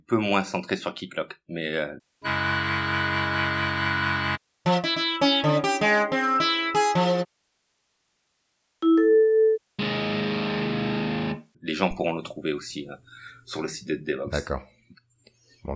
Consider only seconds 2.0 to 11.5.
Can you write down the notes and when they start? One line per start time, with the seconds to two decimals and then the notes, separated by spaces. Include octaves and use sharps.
2.24 F#2 C#3 G#3 E4 F#6
4.66 F3
4.84 E4
4.96 E4
5.21 C#4
5.44 D3
5.64 G4
5.81 G#3
6.12 C4
6.40 E4
6.75 G#4
6.95 F3
8.82 E4
8.98 A4
9.79 D#2 G#3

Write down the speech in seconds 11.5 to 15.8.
les gens pourront le trouver aussi euh, sur le site de Devox. D'accord. Bon,